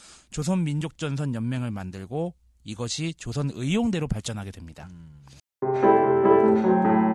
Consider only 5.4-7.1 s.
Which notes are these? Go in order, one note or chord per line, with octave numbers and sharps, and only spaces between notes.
C3
G3 C4 E4 A4
C3
G3 C4 E4 A4
A2
F#3 C4
A2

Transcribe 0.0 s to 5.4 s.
조선민족전선연맹을 만들고 이것이 조선의용대로 발전하게 됩니다.